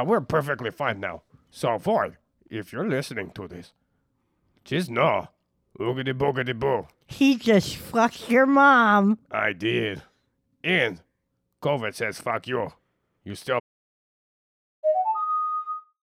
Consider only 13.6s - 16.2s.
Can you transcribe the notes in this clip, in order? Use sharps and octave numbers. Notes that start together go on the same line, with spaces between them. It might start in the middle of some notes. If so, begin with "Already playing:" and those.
D#5
F#5
A5
D#6
D#6